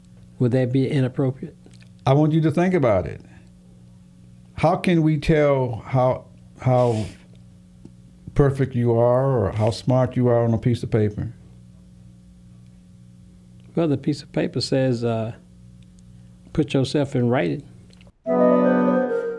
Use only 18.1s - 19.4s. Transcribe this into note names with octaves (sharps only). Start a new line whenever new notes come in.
C#3 F#3 B3 D4 E5
D#5
D5
C5
B4
C#5
C5
A#4